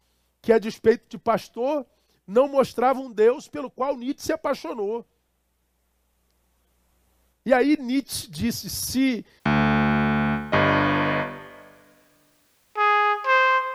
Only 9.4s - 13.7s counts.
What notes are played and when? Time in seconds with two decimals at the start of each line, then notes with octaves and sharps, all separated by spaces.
9.45 D2
10.52 G1 G2 D#5
12.77 G#4
13.26 C5